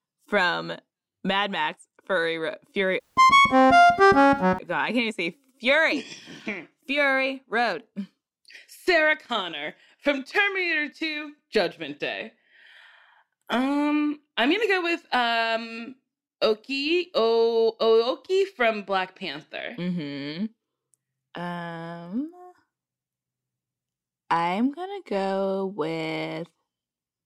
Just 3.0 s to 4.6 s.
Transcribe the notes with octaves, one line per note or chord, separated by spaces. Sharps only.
C6
C#6
C4
F5
G4
C#4
F#3